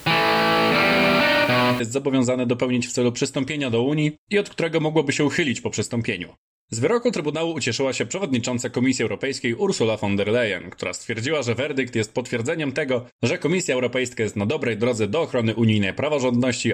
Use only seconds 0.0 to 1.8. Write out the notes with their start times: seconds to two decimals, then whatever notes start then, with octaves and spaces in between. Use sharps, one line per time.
0.07 E3 A3
0.71 E2 G3
1.21 D4 D#4
1.49 B2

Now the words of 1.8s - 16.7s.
jest zobowiązane dopełnić w celu przystąpienia do Unii i od którego mogłoby się uchylić po przystąpieniu. Z wyroku Trybunału ucieszyła się przewodnicząca Komisji Europejskiej Ursula von der Leyen, która stwierdziła, że werdykt jest potwierdzeniem tego, że Komisja Europejska jest na dobrej drodze do ochrony unijnej praworządności